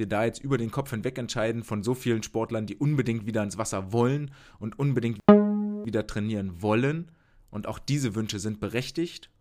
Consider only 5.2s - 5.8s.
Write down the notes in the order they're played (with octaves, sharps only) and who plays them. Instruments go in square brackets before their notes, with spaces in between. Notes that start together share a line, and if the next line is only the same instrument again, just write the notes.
[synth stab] G#3